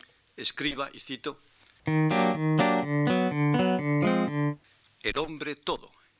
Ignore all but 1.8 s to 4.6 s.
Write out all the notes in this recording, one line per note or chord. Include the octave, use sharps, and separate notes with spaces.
D#3
F#3 A#3 D4 G4
D#3
F#3 A#3 D4 G4
D3
F#3 B3
D3
B3
F#3
D3
F3 G#3 C4
D3